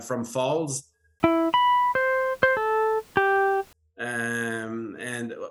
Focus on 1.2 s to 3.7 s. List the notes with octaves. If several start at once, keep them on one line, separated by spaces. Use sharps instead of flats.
E4
B5
C5
C5
A4
G4